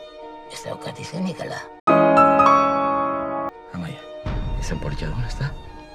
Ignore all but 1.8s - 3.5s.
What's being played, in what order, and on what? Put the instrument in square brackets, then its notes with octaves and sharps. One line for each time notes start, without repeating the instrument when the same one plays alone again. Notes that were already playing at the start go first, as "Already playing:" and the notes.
[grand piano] E3 G#3 C#4 D#6
E6
D#6
C#6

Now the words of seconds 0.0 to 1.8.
Ez daukat izenik ala.